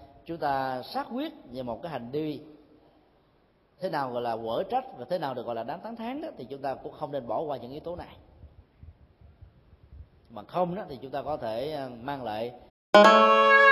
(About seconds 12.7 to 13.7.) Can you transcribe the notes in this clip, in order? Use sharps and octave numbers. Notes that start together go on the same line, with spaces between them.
G#3
A3 C#5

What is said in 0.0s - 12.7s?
chúng ta xác quyết về một cái hành vi thế nào gọi là quở trách và thế nào được gọi là đáng tán thán đó thì chúng ta cũng không nên bỏ qua những yếu tố này. Mà không đó thì chúng ta có thể ờ, mang lại